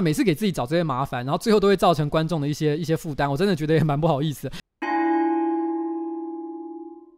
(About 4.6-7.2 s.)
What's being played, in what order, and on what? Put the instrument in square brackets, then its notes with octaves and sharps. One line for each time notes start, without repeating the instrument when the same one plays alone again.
[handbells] D4 E4 F4 G#5 C6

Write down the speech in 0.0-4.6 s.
每次给自己找这些麻烦，然后最后都会造成观众的一些一些负担，我真的觉得也蛮不好意思。